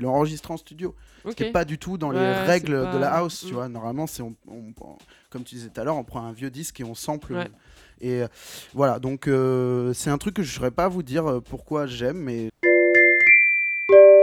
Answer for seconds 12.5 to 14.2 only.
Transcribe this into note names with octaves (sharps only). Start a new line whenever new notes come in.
F4 B4 D5 A6 C7
A6 C7
C7
B6 D7
G4 D5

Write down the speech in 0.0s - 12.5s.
est enregistré en studio, ce qui est pas du tout dans Ouais, les règles de la house. Tu Mm. vois, normalement, c'est on, on- on- comme tu disais tout à l'heure, on prend un vieux disque et on sample. Ouais. Et euh, voilà, donc euh, c'est un truc que je ne saurais pas vous dire euh, pourquoi j'aime, mais